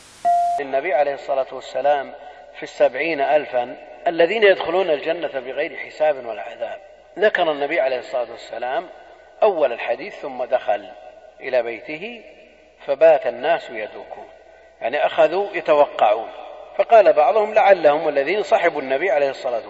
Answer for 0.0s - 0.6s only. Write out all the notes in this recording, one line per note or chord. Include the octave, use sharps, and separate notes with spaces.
F5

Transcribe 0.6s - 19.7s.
النبي عليه الصلاة والسلام في السبعين ألفا الذين يدخلون الجنة بغير حساب ولا عذاب. ذكر النبي عليه الصلاة والسلام أول الحديث ثم دخل إلى بيته فبات الناس يذوقون يعني أخذوا يتوقعون. فقال بعضهم لعلهم الذين صحبوا النبي عليه الصلاة